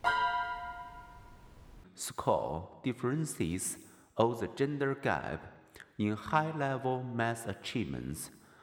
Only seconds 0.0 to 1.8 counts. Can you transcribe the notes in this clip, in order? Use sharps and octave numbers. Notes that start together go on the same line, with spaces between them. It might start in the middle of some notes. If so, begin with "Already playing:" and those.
F5 A#5 B5 F6 G6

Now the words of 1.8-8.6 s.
score differences or the gender gap in high level math achievements,